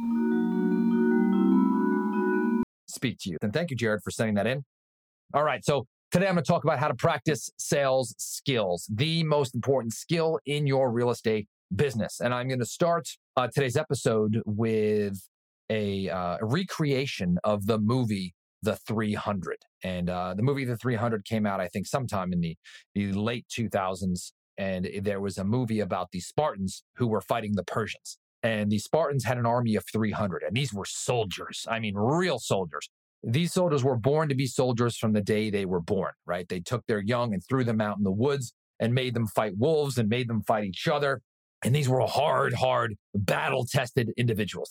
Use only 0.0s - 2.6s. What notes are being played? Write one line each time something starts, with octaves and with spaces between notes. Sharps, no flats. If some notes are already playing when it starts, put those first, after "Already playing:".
Already playing: A#3 A#5
D#4 F#4
F#3
A3 D4 F#4
A#3 A#5
D#4 F#4
G3
C4 E4
A3 B5
D4 F#4
G#3
B3 D#4 F#4
A#3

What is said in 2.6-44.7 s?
speak to you. And thank you, Jared, for sending that in. All right. So today I'm going to talk about how to practice sales skills, the most important skill in your real estate business. And I'm going to start uh, today's episode with a, uh, recreation of the movie The 300. And uh, the movie The 300 came out, I think, sometime in the, the late 2000s. And there was a movie about the Spartans who were fighting the Persians. And the Spartans had an army of 300, and these were soldiers. I mean, real soldiers. These soldiers were born to be soldiers from the day they were born, right? They took their young and threw them out in the woods and made them fight wolves and made them fight each other. And these were hard, hard, battle tested individuals.